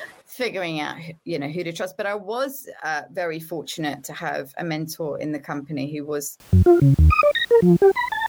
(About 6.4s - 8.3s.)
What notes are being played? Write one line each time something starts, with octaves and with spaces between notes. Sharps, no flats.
F#2
F4
C#3
D#2
D#6
D5
A#6
A#4
F3
G4
B5
A5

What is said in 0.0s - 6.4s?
figuring out you know who to trust. But i was uh, very fortunate to have a mentor in the company who was